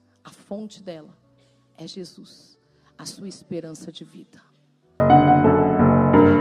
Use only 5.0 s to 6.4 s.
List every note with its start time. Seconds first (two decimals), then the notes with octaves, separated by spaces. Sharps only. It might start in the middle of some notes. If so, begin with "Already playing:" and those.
Already playing: F#1 D#5
5.10 D3 F#5
5.27 F#5
5.44 F#2 A4
5.79 F#1
6.13 G2 A#4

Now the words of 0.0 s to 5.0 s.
a fonte dela é Jesus, a sua esperança de vida.